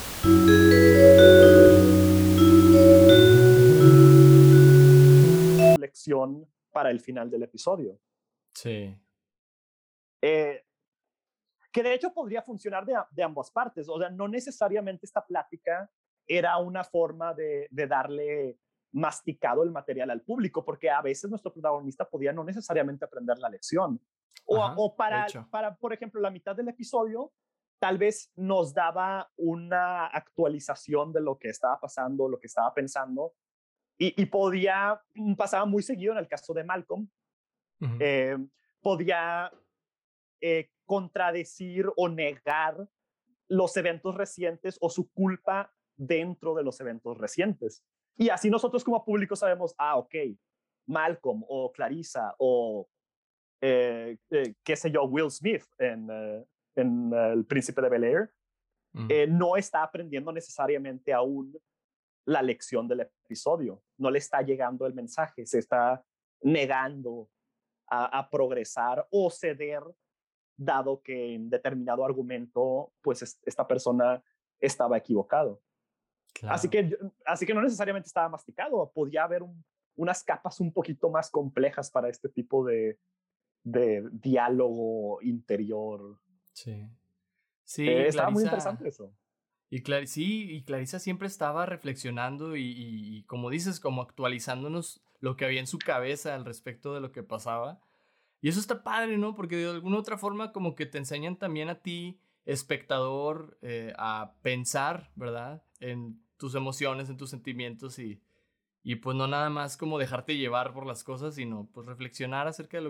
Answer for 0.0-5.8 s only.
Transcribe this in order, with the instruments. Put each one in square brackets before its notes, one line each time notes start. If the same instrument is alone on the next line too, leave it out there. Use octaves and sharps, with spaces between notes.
[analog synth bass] F#2 [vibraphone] E4
[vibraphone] G#4
B4
C#5
F#4
D#4
[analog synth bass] F#2
[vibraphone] E4
C#5
[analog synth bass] A2 [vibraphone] F#4
[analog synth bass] B2
B2
D#3
[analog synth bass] C#3 [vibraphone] E4
[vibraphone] F#4
[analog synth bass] E3
[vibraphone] E5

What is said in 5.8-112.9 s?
lección para el final del episodio. Sí. Eh, que de hecho podría funcionar de, ambas partes. O sea, no necesariamente esta plática era una forma de, darle masticado el material al público, porque a veces nuestro protagonista podía no necesariamente aprender la lección. O, o para, para, por ejemplo, la mitad del episodio, tal vez nos daba una actualización de lo que estaba pasando, lo que estaba pensando, y, podía, pasaba muy seguido en el caso de Malcolm, eh, podía eh, contradecir o negar los eventos recientes o su culpa dentro de los eventos recientes. Y así nosotros como público sabemos, ah, ok, Malcolm o Clarissa o, eh, qué sé yo, Will Smith en, en El Príncipe de Bel Air, eh, no está aprendiendo necesariamente aún la lección del episodio, no le está llegando el mensaje, se está negando a, progresar o ceder, dado que en determinado argumento, pues esta persona estaba equivocado. Así, que, así que no necesariamente estaba masticado, podía haber unas capas un poquito más complejas para este tipo de, de diálogo interior Sí. Sí, eh, estaba muy interesante eso. Y sí, y Clarisa siempre estaba reflexionando y, como dices, como actualizándonos lo que había en su cabeza al respecto de lo que pasaba. Y eso está padre, ¿no? Porque de alguna otra forma como que te enseñan también a ti, espectador, eh, a pensar, ¿verdad? En tus emociones, en tus sentimientos y, y pues no nada más como dejarte llevar por las cosas, sino pues reflexionar acerca de lo